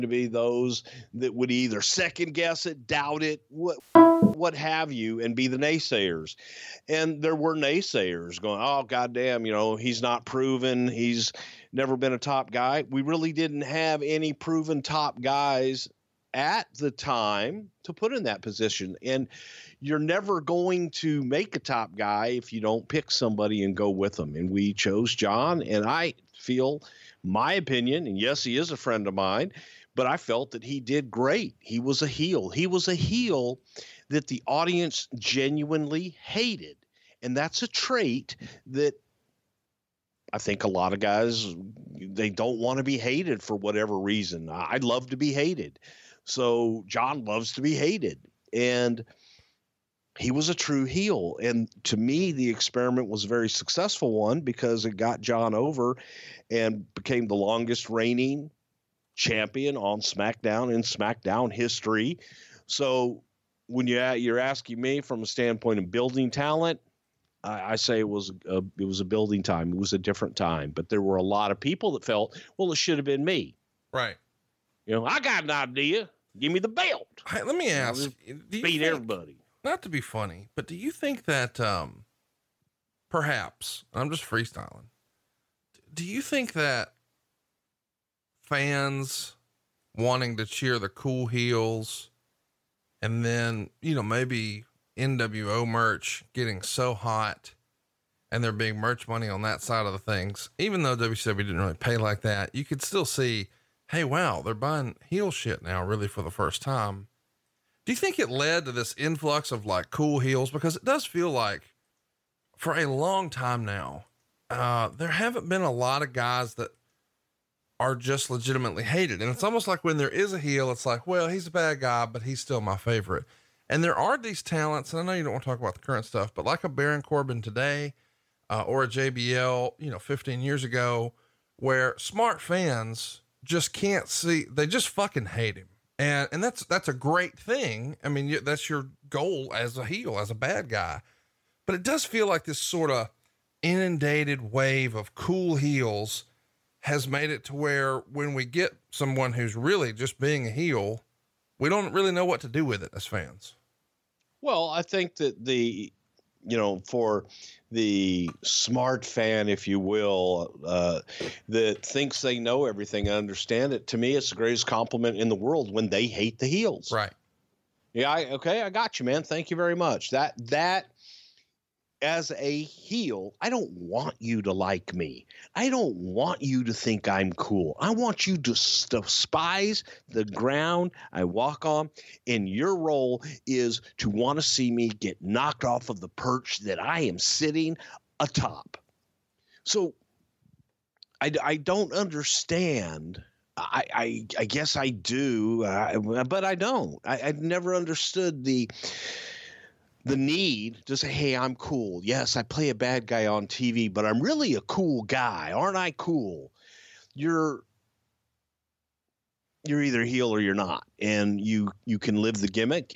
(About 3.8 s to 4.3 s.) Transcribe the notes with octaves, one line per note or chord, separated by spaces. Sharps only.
E4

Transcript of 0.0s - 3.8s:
to be those that would either second guess it, doubt it, what